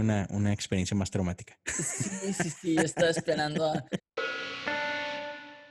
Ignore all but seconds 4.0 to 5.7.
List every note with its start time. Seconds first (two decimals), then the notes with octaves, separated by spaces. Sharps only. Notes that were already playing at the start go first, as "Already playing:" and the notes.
4.18 B3 C#4 A#4 C5
4.68 D4